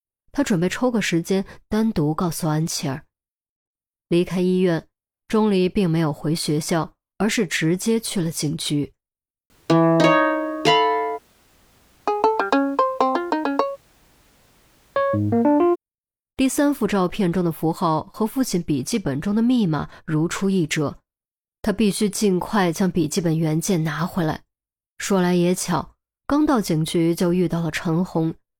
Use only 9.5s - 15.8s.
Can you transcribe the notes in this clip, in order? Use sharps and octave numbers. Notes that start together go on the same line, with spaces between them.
E3
D#4 C#5
A4 F5 B5
G#4
A4
G3
C#4
C5
C4
F4
D#4
C#4
C#5
C#5
G#2
A#3
D4
F4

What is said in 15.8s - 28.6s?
第三幅照片中的符号和父亲笔记本中的密码如出一辙，他必须尽快将笔记本原件拿回来。说来也巧，刚到警局就遇到了陈红，